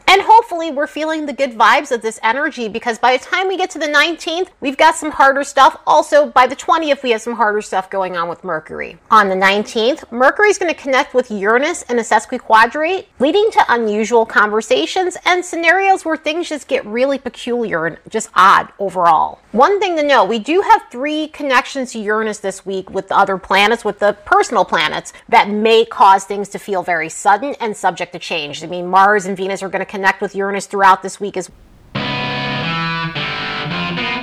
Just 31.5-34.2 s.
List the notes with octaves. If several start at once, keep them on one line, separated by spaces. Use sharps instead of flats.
C#2 B3
E3
D3 G3
F2 F4
A#3 B3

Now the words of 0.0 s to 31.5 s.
And hopefully we're feeling the good vibes of this energy because by the time we get to the 19th, we've got some harder stuff. Also, by the 20th, we have some harder stuff going on with Mercury. On the 19th, Mercury is going to connect with Uranus in a sesquiquadrate leading to unusual conversations and scenarios where things just get really peculiar and just odd overall. One thing to know we do have three connections to Uranus this week with the other planets, with the personal planets, that may cause things to feel very sudden and subject to change. I mean, Mars and Venus are going to connect with Uranus throughout this week as